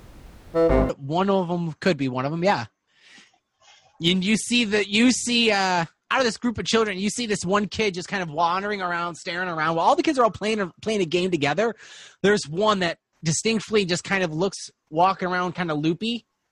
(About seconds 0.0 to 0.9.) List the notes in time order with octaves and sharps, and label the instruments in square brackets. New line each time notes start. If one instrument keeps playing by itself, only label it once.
[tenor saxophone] E3
[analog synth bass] G#1 [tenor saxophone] C3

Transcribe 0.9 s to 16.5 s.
One of them could be one of them. Yeah. And you see that you see uh, out of this group of children, you see this one kid just kind of wandering around, staring around. While all the kids are all playing a, playing a game together, there's one that distinctly just kind of looks walking around, kind of loopy,